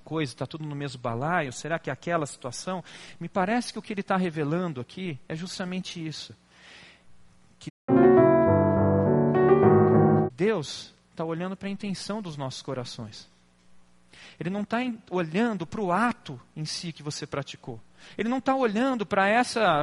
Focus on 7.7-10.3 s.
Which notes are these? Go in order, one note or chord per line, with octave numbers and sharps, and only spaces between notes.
D#2 C#3 F#3 C4
F4
F#4
D#2 C#3 F#3 E4
G1 G2 D3
G1 G2 D3
D#2 D3 F#3
D#2 D3 F#3 F#4
G4
A1 G#2 D#3 F#4
A1 G#2 D#3